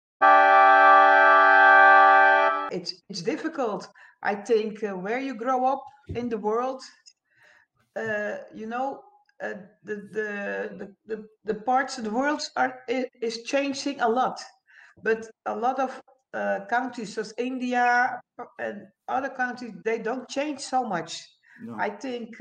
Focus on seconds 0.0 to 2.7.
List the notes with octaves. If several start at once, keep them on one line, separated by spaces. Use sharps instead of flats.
D4 G4 D5 E5 G5 G#5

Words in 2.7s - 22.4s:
it's it's difficult. I think uh, where you grow up in the world, uh, you know, uh, the, the the the the parts of the world are is changing a lot, but a lot of uh, countries, such as India and other countries, they don't change so much. no I think